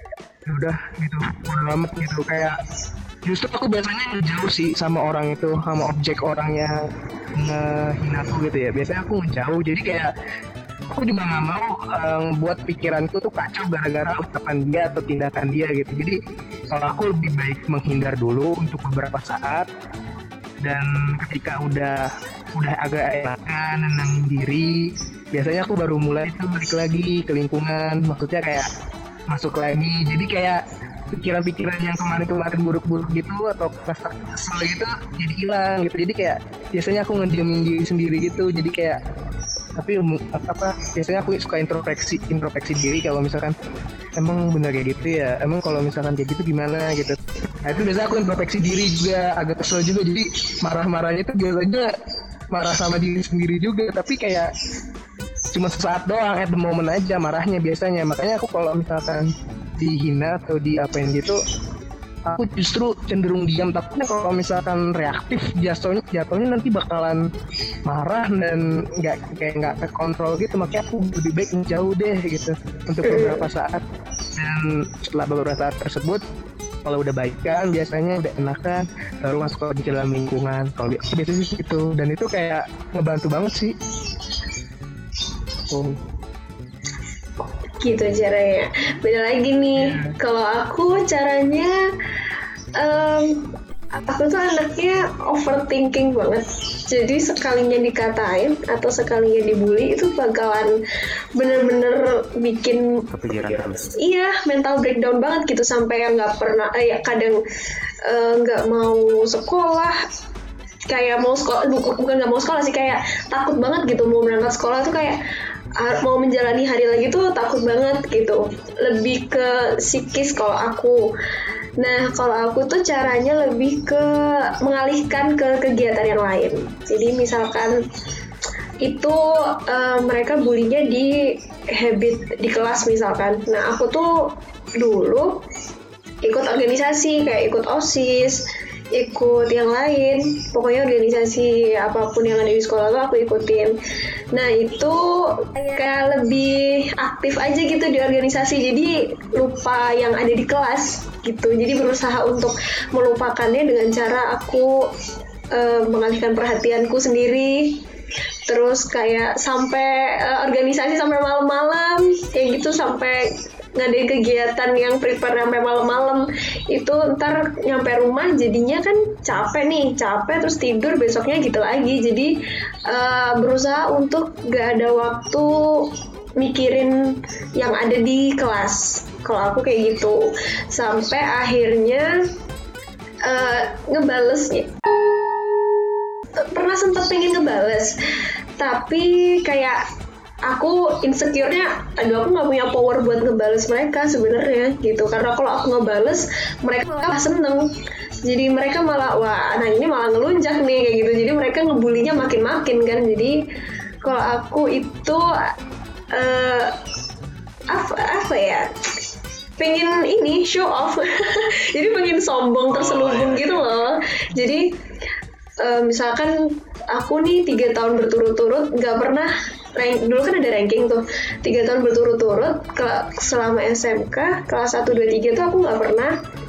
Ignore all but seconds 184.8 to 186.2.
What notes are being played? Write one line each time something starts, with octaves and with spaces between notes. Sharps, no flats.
G#4 A5 A#5